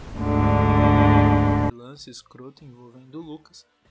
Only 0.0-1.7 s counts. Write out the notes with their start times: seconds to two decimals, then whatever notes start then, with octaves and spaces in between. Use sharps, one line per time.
0.17 D2 G#2 D3